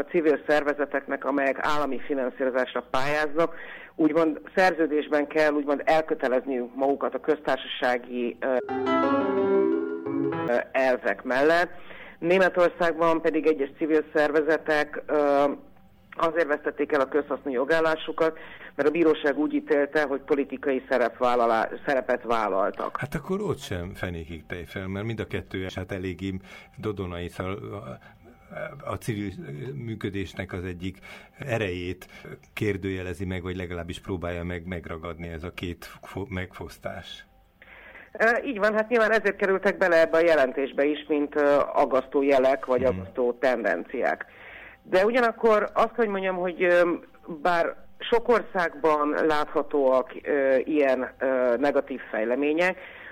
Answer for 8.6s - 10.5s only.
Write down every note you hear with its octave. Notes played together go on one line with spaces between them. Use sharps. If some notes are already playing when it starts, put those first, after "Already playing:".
Already playing: G#4
C4 G4
C4 E4
C#4 G#4
G3 C4
G3 C4
E4
G#4
G#4
C#3 E4
G#4
E3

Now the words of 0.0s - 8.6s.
a civil szervezeteknek, amelyek állami finanszírozásra pályáznak, úgymond szerződésben kell úgymond elkötelezniük magukat a köztársasági